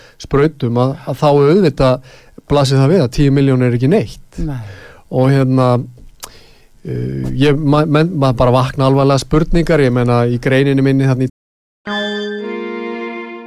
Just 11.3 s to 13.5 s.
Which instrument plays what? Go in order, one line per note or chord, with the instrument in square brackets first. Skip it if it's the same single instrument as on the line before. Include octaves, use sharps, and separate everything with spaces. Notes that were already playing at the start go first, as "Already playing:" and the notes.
[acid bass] G#3 [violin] G6 A6
[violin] A#3 F4